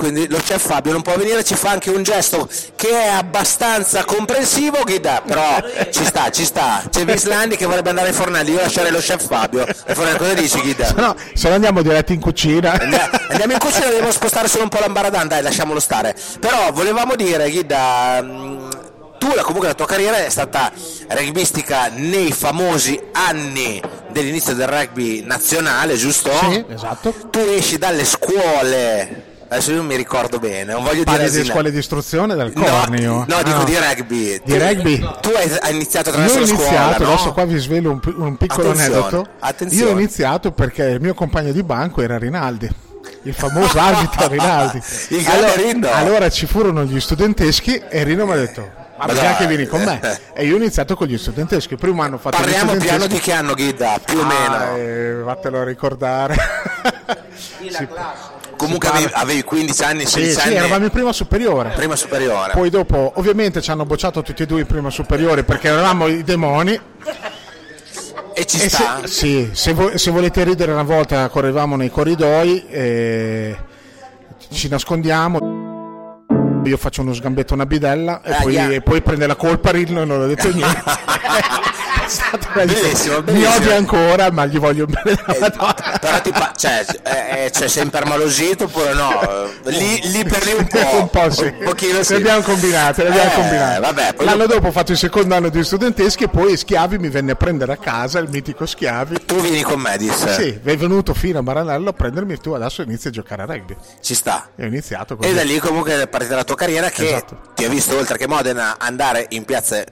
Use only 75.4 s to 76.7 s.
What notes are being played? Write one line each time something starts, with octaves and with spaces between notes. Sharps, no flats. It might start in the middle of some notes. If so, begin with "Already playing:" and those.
Already playing: E3 A3 E4
C#3 F3 A3 D4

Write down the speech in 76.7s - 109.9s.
io faccio uno sgambetto a una bidella e, Ah, poi, yeah. e poi prende la colpa Rillo e non ho detto niente. Stato Bellissimo, Mi bellissimo. odia ancora, ma gli voglio bene Madonna. Però ti pa- cioè, eh, eh, c'è sempre malosito oppure no? Eh, Lì, lì per lì un po'. un po' sì. Un pochino sì. Le abbiamo combinate, le abbiamo Eh, combinate. vabbè, L'anno dopo ho fatto il secondo anno di studenteschi e poi Schiavi mi venne a prendere a casa, il mitico Schiavi. Tu vieni con me, disse. Sì, è venuto fino a Maranello a prendermi tu adesso inizi a giocare a rugby. Ci sta. E ho iniziato così. E da lì comunque è partita la tua carriera che Esatto. ti ha visto oltre che Modena andare in piazze